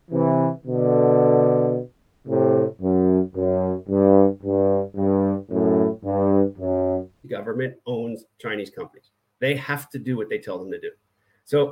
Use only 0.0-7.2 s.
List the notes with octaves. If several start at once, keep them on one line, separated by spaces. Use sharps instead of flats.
C3 E3
B2 D3
A2 C3
F#2
F#2
G2
G2
G2
F#2 A2
G2
F#2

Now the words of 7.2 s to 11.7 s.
government owns Chinese companies. They have to do what they tell them to do. So